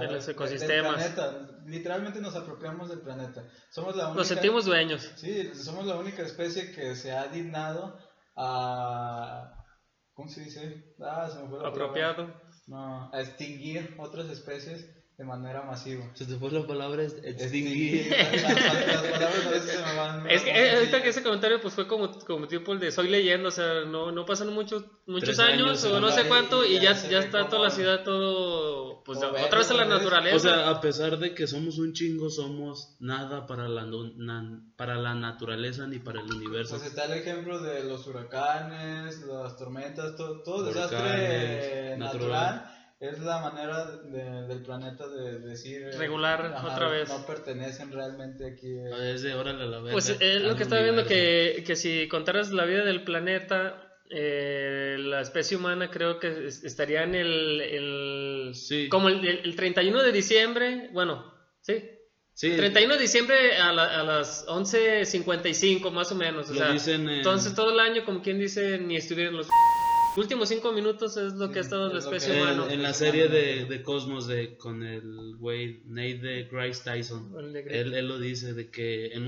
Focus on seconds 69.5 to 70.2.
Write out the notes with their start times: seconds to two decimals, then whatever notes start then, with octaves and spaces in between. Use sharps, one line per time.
69.51 A#5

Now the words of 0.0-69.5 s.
de los ecosistemas del planeta. Literalmente nos apropiamos del planeta. Somos la única, nos sentimos dueños. Sí somos la única especie que se ha dignado a... ¿Cómo se dice? Ah, se me fue la Apropiado. No, a extinguir otras especies de manera masiva. Se te fue la palabra extinguir. Es que eh, ahorita que ese comentario pues fue como, como tipo el de soy leyendo, o sea, no, no pasan muchos muchos años, o no sé cuánto y, ya, ya, está toda la ciudad todo, pues otra vez a la naturaleza. O sea, a pesar de que somos un chingo, somos nada para la, para la naturaleza ni para el universo. Pues está el ejemplo de los huracanes, las tormentas, todo, todo desastre natural es la manera del planeta de decir regular otra vez. no pertenecen realmente aquí es de órale la pues es lo que estaba viendo que, que si contaras la vida del planeta eh, la especie humana creo que estaría en el, el como el, el, 31 de diciembre bueno sí Sí, 31 de diciembre a, la- a las 11.55 más o menos. O Lo sea, dicen en- entonces todo el año, como quien dice, ni estuvieron. Los